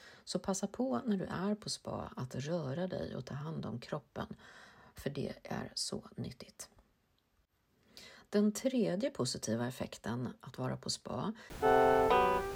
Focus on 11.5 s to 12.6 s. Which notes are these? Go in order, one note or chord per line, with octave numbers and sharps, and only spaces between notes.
C3 A4 F#5
F#3 B3 G4